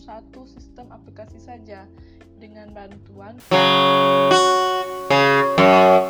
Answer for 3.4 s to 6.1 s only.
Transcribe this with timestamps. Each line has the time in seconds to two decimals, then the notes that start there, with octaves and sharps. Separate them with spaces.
3.51 C#3 F#3
4.31 F#4
5.10 C#3
5.58 F#2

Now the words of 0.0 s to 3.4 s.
satu sistem aplikasi saja dengan bantuan